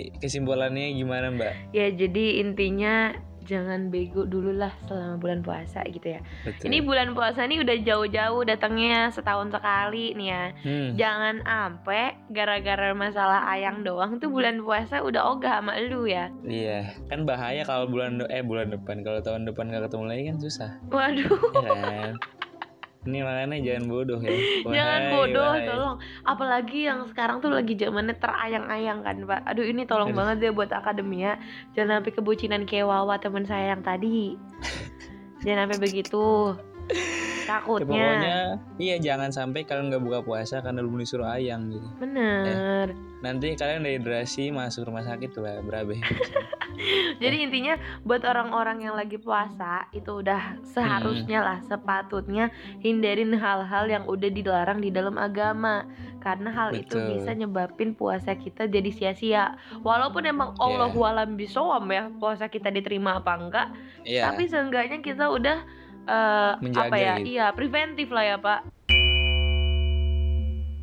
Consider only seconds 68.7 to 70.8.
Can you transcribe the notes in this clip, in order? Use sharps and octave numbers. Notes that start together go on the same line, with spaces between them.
D2 D7 D#7 F#7